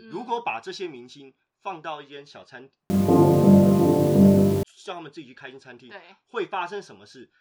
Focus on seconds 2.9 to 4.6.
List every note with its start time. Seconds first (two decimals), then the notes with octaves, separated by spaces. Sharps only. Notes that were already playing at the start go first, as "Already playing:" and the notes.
Already playing: G2 F3
3.07 D3 F3
3.43 G2
3.79 D3 F3
4.15 G2